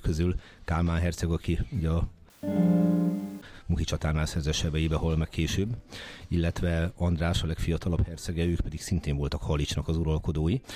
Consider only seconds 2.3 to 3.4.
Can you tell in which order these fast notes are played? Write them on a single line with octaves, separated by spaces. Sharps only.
D4 G#3 G3 F3